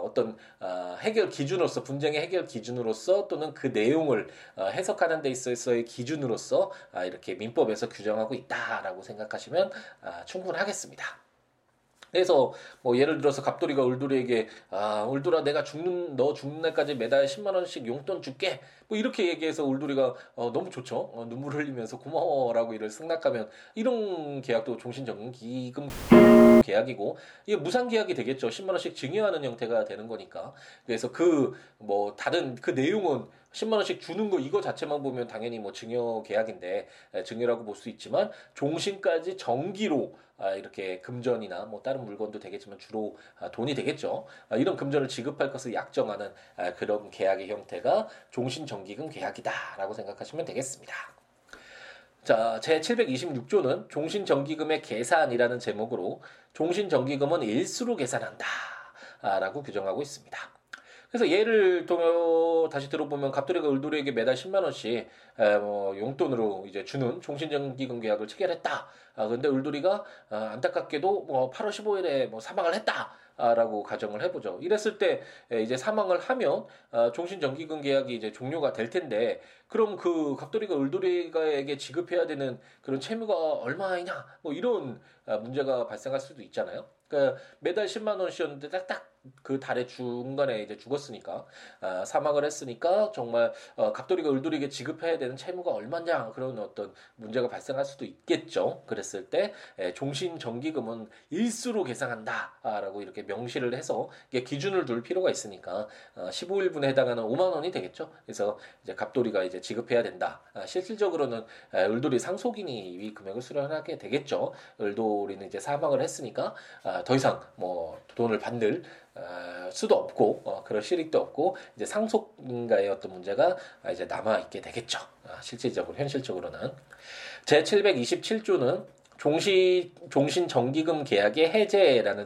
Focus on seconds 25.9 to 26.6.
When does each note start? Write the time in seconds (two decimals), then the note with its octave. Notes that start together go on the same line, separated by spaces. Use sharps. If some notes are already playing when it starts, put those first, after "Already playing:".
26.12 A#3 F4 G#4 D#5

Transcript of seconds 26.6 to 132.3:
계약이고 이게 무상 계약이 되겠죠. 10만 원씩 증여하는 형태가 되는 거니까. 그래서 그뭐 다른 그 내용은 10만 원씩 주는 거 이거 자체만 보면 당연히 뭐 증여 계약인데 증여라고 볼수 있지만 종신까지 정기로 아, 이렇게 금전이나 뭐 다른 물건도 되겠지만 주로 아, 돈이 되겠죠. 아, 이런 금전을 지급할 것을 약정하는 그런 계약의 형태가 종신 정기금 계약이다라고 생각하시면 되겠습니다. 자, 제 726조는 종신정기금의 계산이라는 제목으로 종신정기금은 일수로 계산한다. 라고 규정하고 있습니다. 그래서 예를 또 다시 들어보면 갑돌이가 을돌이에게 매달 10만 원씩 에, 뭐 용돈으로 이제 주는 종신정기금 계약을 체결했다. 아 근데 을돌이가 아, 안타깝게도 뭐 8월 15일에 뭐 사망을 했다. 라고 가정을 해보죠. 이랬을 때 이제 사망을 하면 아, 종신정기금 계약이 이제 종료가 될 텐데 그럼 그 갑돌이가 을돌이가에게 지급해야 되는 그런 채무가 얼마이냐 뭐 이런 아, 문제가 발생할 수도 있잖아요. 그러니까 매달 10만 원씩이었는데 딱딱 그 달의 중간에 이제 죽었으니까 아, 사망을 했으니까 정말 어, 갑돌이가 을돌이에게 지급해야 되는 채무가 얼마냐 그런 어떤 문제가 발생할 수도 있겠죠. 그랬을 때 에, 종신 정기금은 일수로 계산한다라고 이렇게 명시를 해서 이게 기준을 둘 필요가 있으니까 어, 15일분에 해당하는 5만 원이 되겠죠. 그래서 이제 갑돌이가 이제 지급해야 된다. 아, 실질적으로는 에, 을돌이 상속인이 이 금액을 수령하게 되겠죠. 을돌이는 이제 사망을 했으니까 아, 더 이상 뭐 돈을 받는 어, 수도 없고 어, 그런 실익도 없고 이제 상속인가의 어떤 문제가 이제 남아 있게 되겠죠. 아, 실질적으로 현실적으로는 제 727조는 종시 종신 정기금 계약의 해제라는